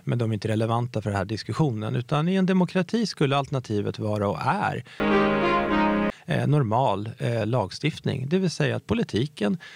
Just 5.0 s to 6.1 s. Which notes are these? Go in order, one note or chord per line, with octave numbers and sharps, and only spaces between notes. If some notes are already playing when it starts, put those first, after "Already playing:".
Already playing: D#3 G#3 C#4
G4
F4
F3 G#3 C#4 D#4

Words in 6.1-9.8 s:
eh, normal eh, lagstiftning. Det vill säga att politiken